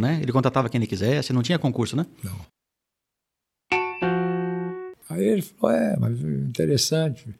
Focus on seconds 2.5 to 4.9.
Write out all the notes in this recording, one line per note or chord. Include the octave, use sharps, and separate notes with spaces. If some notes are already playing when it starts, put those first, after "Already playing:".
F#4 A5 D7 E7
F3 F#4